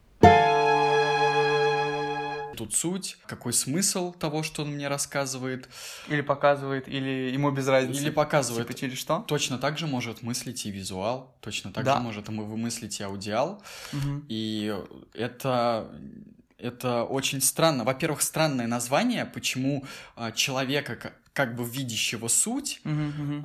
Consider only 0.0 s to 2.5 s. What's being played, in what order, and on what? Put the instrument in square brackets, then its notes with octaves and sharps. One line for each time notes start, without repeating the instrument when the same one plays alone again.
[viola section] D3 G#5 [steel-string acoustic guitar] A4 F5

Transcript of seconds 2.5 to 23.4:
тут суть, какой смысл того, что он мне рассказывает. Или показывает, или ему без разницы. Или показывает. Типа, через что? Точно так же может мыслить и визуал, точно так Да. же может вымыслить и аудиал. Мгм. И это, это очень странно. Во-первых, странное название, почему а, человека, ка- как бы видящего суть, мгм.